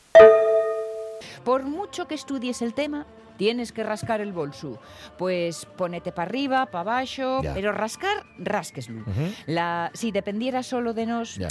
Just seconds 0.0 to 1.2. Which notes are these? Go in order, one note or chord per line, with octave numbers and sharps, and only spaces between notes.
A4 E5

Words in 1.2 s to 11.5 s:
por mucho que estudies el tema, tienes que rascar el bolso. Pues ponete para arriba, para abajo, Ya. pero rascar, rasqueslo. Ujú. La, si dependiera solo de nos, Ya.